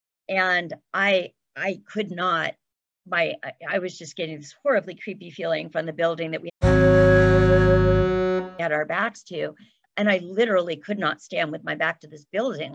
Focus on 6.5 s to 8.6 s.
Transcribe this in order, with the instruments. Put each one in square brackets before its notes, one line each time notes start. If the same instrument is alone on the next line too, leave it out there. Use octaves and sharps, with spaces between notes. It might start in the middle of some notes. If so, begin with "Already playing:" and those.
[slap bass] G#1 C4 [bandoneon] F#3 [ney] C#5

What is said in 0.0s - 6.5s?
and I I could not. My I, I was just getting this horribly creepy feeling from the building that we